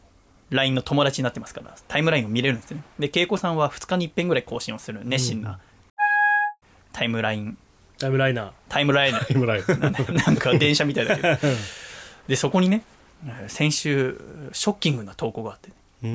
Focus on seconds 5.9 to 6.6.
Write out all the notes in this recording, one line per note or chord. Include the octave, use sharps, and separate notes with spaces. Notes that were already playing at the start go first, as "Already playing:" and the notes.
G#5